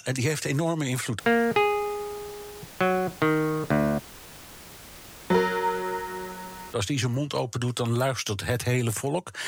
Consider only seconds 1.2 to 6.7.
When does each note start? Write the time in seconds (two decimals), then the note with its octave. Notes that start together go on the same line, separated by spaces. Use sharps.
1.26 A#3
1.56 G#4
2.81 F#3
3.22 D#3
3.70 D2
5.30 F#3 A#4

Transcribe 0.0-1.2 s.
En die heeft enorme invloed.